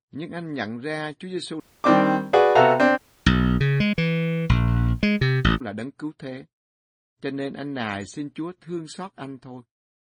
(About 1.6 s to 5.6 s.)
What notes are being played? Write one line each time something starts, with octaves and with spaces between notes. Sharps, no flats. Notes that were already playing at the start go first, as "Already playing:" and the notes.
D#3 G3 C4 D4 D6
F#4 G#4 B4 D5
C3 B3 F#4 A4 F5 A#5
C4 D4
B1
C#3
G#3
E3
A#1
G#3
C3
A1